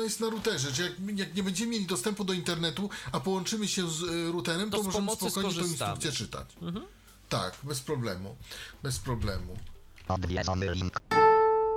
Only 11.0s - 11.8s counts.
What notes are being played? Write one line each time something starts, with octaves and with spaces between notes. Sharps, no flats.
A4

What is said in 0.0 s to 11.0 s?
jest na routerze. Czyli jak, jak nie będziemy mieli dostępu do internetu, a połączymy się z e, routerem, To to, z możemy spokojnie tą skorzystamy. instrukcję czytać. Tak, bez problemu. Bez problemu. odwiedzony link